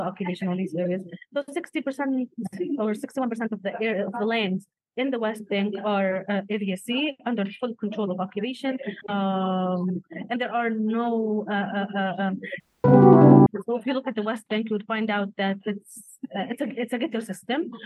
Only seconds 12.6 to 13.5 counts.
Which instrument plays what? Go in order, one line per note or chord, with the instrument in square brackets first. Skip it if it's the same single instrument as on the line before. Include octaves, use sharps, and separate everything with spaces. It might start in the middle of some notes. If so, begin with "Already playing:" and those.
[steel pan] C#3 G3 B3 B4
G4
F#4
E4
C#3 G3 B3 D4
G4